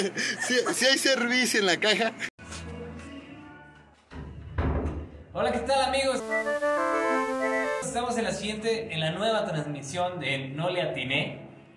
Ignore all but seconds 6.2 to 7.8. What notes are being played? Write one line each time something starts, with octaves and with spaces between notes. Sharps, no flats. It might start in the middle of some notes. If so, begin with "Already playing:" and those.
Already playing: A3
D4 E5
D4 D5
D4 D5
E4 C5
A4
C5
C4
C4
E5
A4
E5
C5 D5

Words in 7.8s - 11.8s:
Estamos en la siguiente, en la nueva transmisión de No le atiné,